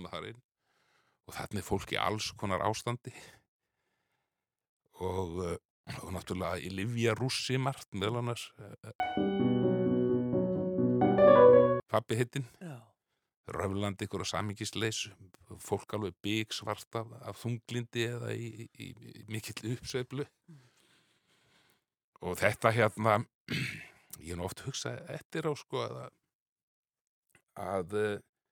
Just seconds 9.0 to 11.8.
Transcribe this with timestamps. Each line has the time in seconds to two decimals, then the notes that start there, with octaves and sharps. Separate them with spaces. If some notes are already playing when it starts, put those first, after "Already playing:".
Already playing: F#5
9.17 G3
9.39 B2
9.63 F#3
9.86 B2
10.09 B2
10.33 F#3
10.56 F#3
10.78 B2
11.01 G3 F#5
11.18 D5
11.24 B2 C#5
11.35 B4
11.48 B2 C#5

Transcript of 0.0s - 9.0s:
maður þar inn. Og þarna er fólk í alls konar ástandi. Og, uh, og náttúrulega í Livja Rússi margt meðal annars uh,